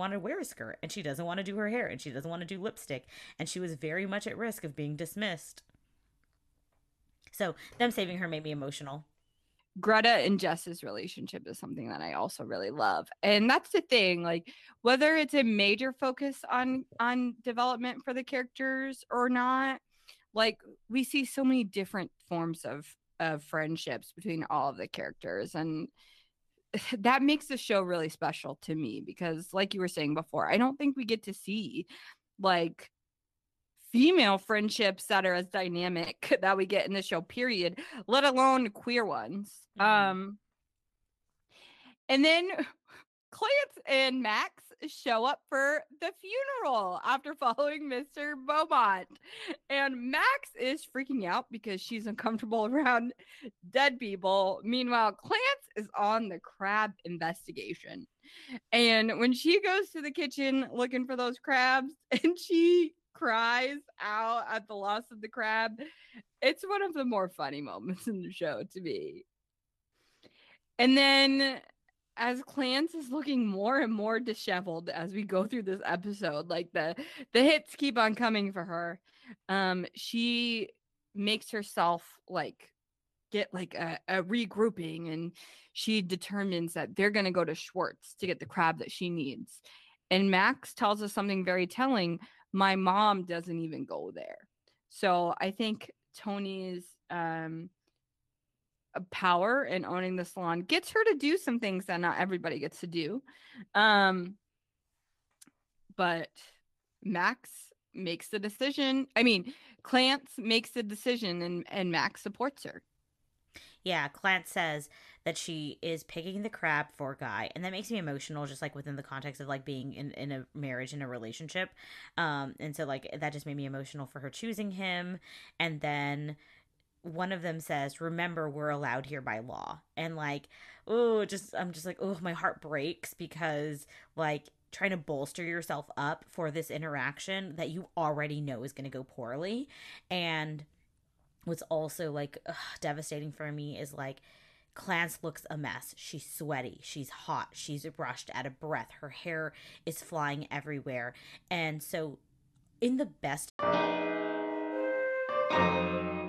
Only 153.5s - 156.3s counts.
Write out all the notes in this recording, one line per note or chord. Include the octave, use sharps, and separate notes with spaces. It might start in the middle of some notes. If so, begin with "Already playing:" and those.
A#1 D5
D#4 G#4 B4
C5
D5
F2 F#3 D#4 A#5 D6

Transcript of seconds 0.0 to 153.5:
want to wear a skirt and she doesn't want to do her hair and she doesn't want to do lipstick. And she was very much at risk of being dismissed so them saving her made me emotional. Greta and Jess's relationship is something that I also really love. And that's the thing, like whether it's a major focus on on development for the characters or not, like we see so many different forms of of friendships between all of the characters and that makes the show really special to me because like you were saying before, I don't think we get to see like female friendships that are as dynamic that we get in the show period let alone queer ones mm-hmm. um and then Clance and Max show up for the funeral after following Mr. Beaumont. And Max is freaking out because she's uncomfortable around dead people. Meanwhile, Clance is on the crab investigation. And when she goes to the kitchen looking for those crabs and she cries out at the loss of the crab. It's one of the more funny moments in the show to me. And then as Clance is looking more and more disheveled as we go through this episode, like the the hits keep on coming for her. Um, she makes herself like get like a, a regrouping and she determines that they're to go to Schwartz to get the crab that she needs. And Max tells us something very telling my mom doesn't even go there. So I think Toni's um, power in owning the salon gets her to do some things that not everybody gets to do. Um, but Max makes the decision. I mean, Clance makes the decision and, and Max supports her. Yeah, Clance says that she is picking the crab for Guy, and that makes me emotional, just like within the context of like being in, in a marriage in a relationship. Um, and so like that just made me emotional for her choosing him. And then one of them says, "Remember, we're allowed here by law." And like, oh, just I'm just like, oh, my heart breaks because like trying to bolster yourself up for this interaction that you already know is going to go poorly and what's also like ugh, devastating for me is like Clance looks a mess. She's sweaty. She's hot. She's rushed out of breath. Her hair is flying everywhere. And so, in the best